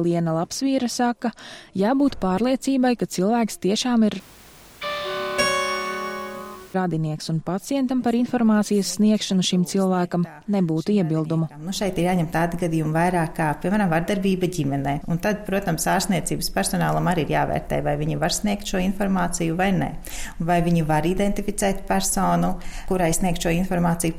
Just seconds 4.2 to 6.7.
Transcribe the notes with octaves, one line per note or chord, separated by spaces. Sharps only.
G#3 D5
F#4
C#5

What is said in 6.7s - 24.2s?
radinieks un pacientam par informācijas sniegšanu šim cilvēkam nebūtu iebildumu. Nu, šeit ir jāņem tādi gadījumi vairāk kā, piemēram, vardarbība ģimenē. Un tad, protams, ārstniecības personālam arī ir jāvērtē, vai viņi var sniegt šo informāciju vai nē. Vai viņi var identificēt identificēt personu, kurai sniegt šo informāciju